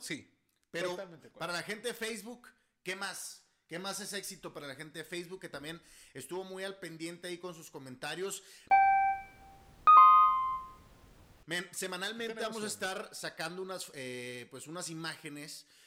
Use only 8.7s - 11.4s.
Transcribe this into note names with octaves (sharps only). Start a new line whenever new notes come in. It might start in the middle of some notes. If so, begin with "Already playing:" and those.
G5
D#6
C6